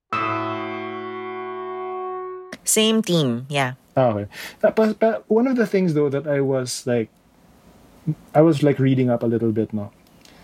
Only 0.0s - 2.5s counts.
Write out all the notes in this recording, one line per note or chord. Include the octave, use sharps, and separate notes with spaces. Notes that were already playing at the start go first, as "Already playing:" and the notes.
A2 F#4 D#6 E6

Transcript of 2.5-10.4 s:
Same team, yeah. Ah, okay. Uh, But, but one of the things though that I was like, I was like reading up a little bit, now.